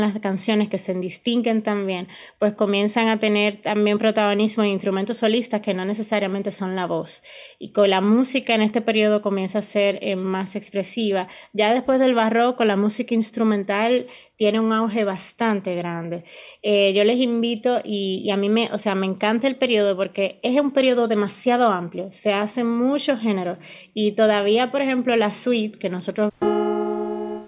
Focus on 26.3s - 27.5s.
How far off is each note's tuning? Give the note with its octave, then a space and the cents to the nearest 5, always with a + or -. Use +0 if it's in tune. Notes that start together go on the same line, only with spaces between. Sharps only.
G#3 +40 F4 +0 G#4 +0